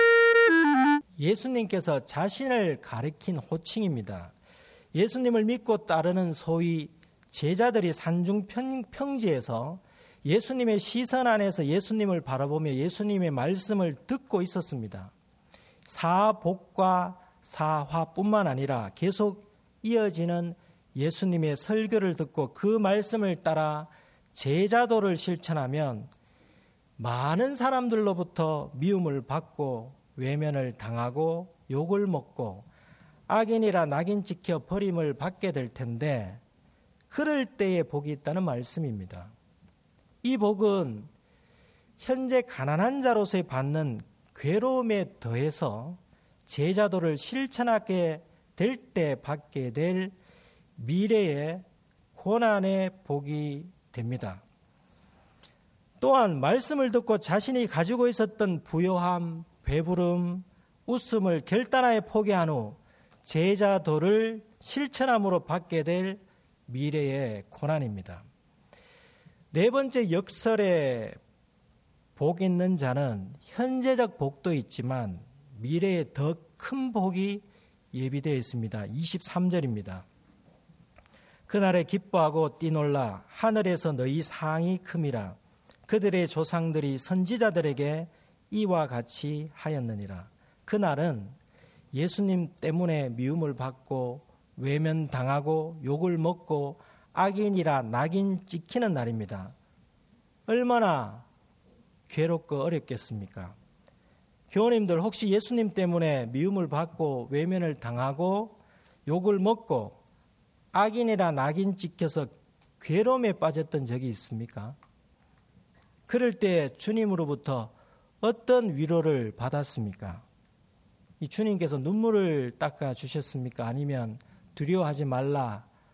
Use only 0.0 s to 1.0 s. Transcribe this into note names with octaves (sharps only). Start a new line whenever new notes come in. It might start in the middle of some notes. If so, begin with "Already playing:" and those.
Already playing: A#4
A#4
E4
D4
C4
D4